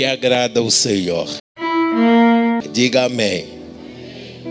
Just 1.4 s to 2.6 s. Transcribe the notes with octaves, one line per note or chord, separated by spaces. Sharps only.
E4
A#3